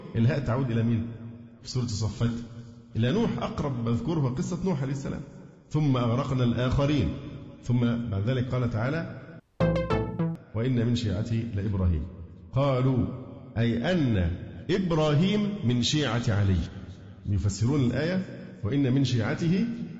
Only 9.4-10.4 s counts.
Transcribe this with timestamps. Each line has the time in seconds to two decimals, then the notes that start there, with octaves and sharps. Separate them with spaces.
9.60 B1 A2 E3 C5
9.76 C5
9.90 B1 A2 E3 A4
10.19 E3